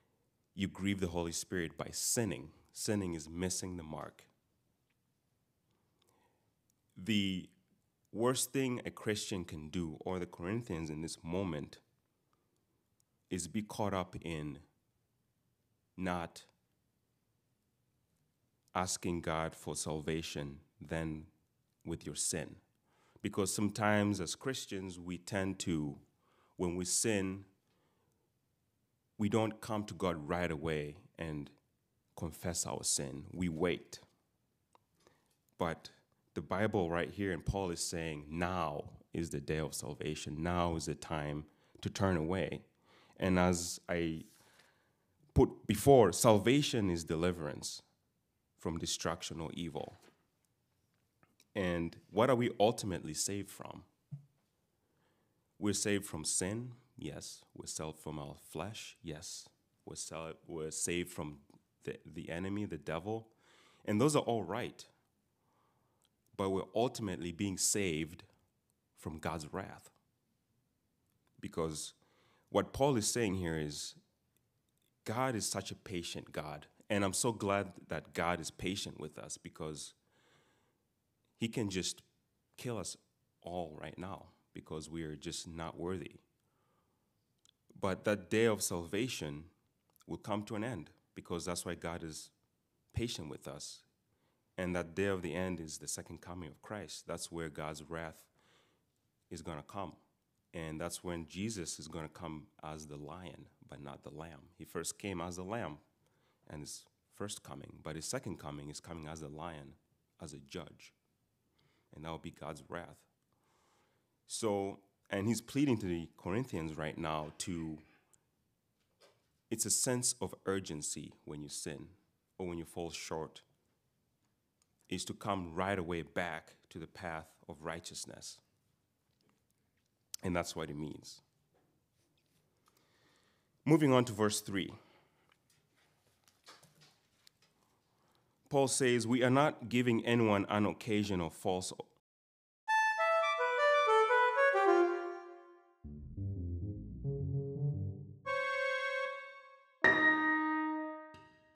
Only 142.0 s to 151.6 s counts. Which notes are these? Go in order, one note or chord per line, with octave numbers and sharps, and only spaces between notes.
A5
E5
D6
B4
D5
D6
A4
B4
C#5
G4
F4
D2
E1
G2
F2
G#2
G#1
B1
C#3
F#2
C#3
D3
G2
C5 C#5 C#6
D#4 A#6